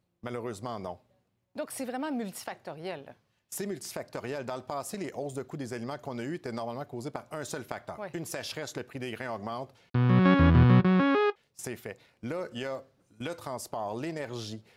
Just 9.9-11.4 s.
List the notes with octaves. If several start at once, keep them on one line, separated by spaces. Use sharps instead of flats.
B2
F#3
C#4
E2
B2
F#3
F#3
C#4
G#4